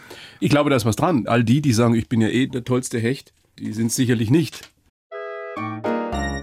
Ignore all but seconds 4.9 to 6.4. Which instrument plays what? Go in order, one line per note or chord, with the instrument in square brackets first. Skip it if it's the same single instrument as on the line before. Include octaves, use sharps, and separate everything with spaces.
[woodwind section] G#4 B4 E5
[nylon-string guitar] A2 D#4 [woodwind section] G5 C#6 D6
[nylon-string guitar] G3 A#3 F4 [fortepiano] D#4 G#4 A#4 [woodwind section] B4
[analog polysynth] C#2 A#6 [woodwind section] F#3 [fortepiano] D4 [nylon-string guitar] F5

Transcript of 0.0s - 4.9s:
Ich glaube, da ist was dran. All die, die sagen, ich bin ja eh der tollste Hecht, die sind sicherlich nicht.